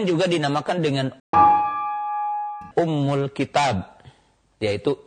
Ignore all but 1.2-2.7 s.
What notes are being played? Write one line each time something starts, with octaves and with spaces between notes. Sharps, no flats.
G#5 D6